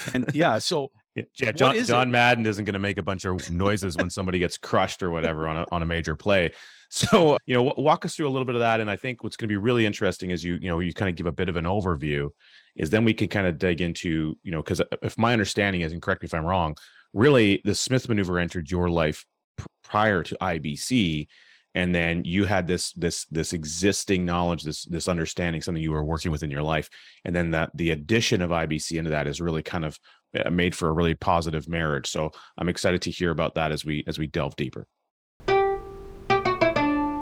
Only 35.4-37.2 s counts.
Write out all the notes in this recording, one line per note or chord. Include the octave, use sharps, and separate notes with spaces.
G4
G4
F#4
E4
D4